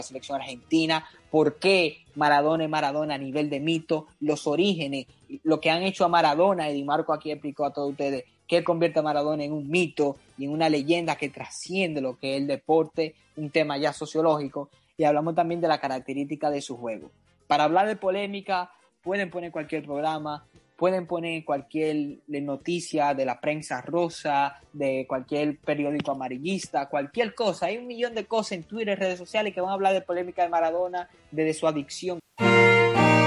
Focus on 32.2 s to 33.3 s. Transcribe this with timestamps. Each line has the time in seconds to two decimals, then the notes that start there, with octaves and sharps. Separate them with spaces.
32.39 A#2 G3 A#3 F4 A#4
32.95 A#2 F3 D#4 G4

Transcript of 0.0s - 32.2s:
selección argentina, por qué Maradona y Maradona a nivel de mito, los orígenes, lo que han hecho a Maradona, y Marco aquí explicó a todos ustedes, que convierte a Maradona en un mito y en una leyenda que trasciende lo que es el deporte, un tema ya sociológico, y hablamos también de la característica de su juego. Para hablar de polémica, pueden poner cualquier programa, pueden poner cualquier noticia de la prensa rosa, de cualquier periódico amarillista, cualquier cosa. Hay un millón de cosas en Twitter, redes sociales que van a hablar de polémica de Maradona, de su adicción